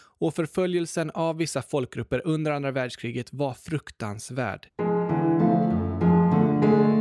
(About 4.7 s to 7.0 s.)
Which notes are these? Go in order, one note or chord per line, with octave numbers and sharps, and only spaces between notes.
F3 G#3
D3 E3
F3 A3
F#2
F3 G#3
D3 A3
G#3 A3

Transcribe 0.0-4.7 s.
Och förföljelsen av vissa folkgrupper under andra världskriget var fruktansvärd.